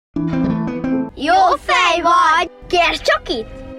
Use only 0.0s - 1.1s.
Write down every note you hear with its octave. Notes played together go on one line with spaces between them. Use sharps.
E3 D4
C4
E3 G3
A3
E3 B3
C4
A3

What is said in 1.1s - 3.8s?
Jó fej vagy! Kérd csak itt!